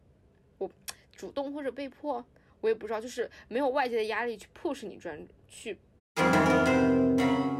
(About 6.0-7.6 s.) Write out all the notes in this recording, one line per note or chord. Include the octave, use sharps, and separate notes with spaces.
F2 G#2 F3 G3 G#4 A#4
F2 G#2 D#3 E3
B3 A#4
C3 C5
C#3 F#3 B5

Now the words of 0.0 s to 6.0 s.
我主动或者被迫，我也不知道，就是没有外界的压力去迫使你专去